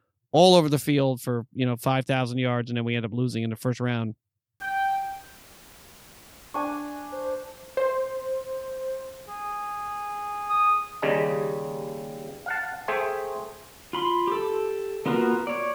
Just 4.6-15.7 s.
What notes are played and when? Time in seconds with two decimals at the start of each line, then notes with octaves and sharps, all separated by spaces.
4.61 G5
6.54 D4 G#5 C#6
7.12 C5
7.77 C5
9.28 G#4
10.50 D#6
11.02 D#2 C#3 G3 G#4 D#5
12.46 F5 F#5 A5
12.88 A3 G#4 C5 E5 G5
13.93 F4 B5 C6
14.27 G4 A4
15.06 A#3 B3 F4 F#4 A#4
15.47 C#5 D5